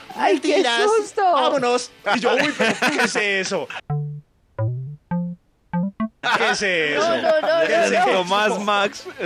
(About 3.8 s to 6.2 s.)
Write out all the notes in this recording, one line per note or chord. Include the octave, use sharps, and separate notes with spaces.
D3
A2
B2
C3
D3
F3
F3
G3
A3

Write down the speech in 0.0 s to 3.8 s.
¡Ay, qué "Mentiras, susto! Vámonos. Y yo, uy, pero ¿qué es eso?